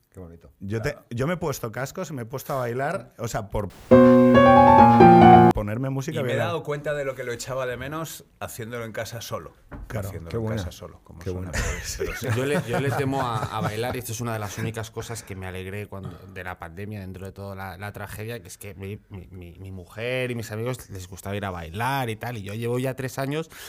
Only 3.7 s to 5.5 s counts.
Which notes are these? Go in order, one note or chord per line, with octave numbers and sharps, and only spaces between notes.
B2 C5
B2 C#5
G5
G#5
A5
A#2 G#5
F3 G5
A#2 F#5
F#5